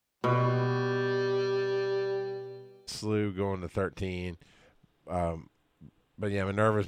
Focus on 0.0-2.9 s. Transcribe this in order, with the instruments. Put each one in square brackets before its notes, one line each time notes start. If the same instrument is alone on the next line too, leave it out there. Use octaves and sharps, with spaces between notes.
[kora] B2 [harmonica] G3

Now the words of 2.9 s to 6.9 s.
slew going to 13. But yeah, Minerva's